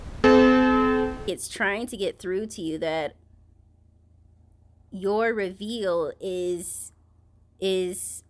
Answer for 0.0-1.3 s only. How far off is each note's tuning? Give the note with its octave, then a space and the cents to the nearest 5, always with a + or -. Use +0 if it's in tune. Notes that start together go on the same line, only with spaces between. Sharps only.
C4 -30 A4 -45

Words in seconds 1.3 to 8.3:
it's trying to get through to you that your reveal is is